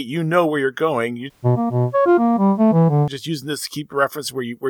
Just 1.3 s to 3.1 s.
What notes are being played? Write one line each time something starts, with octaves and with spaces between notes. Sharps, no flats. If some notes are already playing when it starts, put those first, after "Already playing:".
B2
A#3
B2
C#5
F4
A#3
G3
A3
E3
D3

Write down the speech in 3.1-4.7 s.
just using this to keep reference where you where